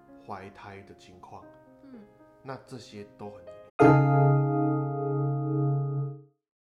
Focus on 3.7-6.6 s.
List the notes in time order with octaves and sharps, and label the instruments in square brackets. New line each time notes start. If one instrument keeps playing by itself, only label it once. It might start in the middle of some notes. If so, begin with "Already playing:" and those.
[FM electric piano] C#3 D#4 G#4 A4 F5 D#6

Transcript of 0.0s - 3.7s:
怀胎的情况，嗯，那这些都很灵